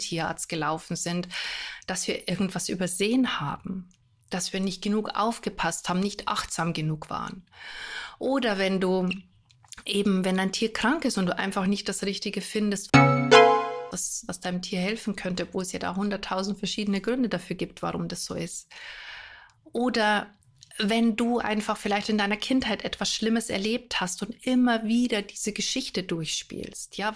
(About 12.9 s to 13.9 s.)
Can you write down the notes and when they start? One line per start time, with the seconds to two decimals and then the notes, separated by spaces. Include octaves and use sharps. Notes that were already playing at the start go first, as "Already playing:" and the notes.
12.94 C#3 B3 C#4 E6 C#7
13.32 A4 B4 F5 G#5 C6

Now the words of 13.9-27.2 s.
was, was deinem Tier helfen könnte, wo es ja da hunderttausend verschiedene Gründe dafür gibt, warum das so ist. Oder wenn du einfach vielleicht in deiner Kindheit etwas Schlimmes erlebt hast und immer wieder diese Geschichte durchspielst, ja,